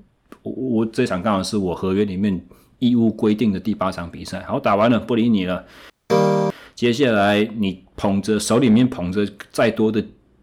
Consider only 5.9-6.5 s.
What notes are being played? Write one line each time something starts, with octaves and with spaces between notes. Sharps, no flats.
D#3 G3 A#3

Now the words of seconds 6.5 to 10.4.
接下来你捧着手里面捧着再多的。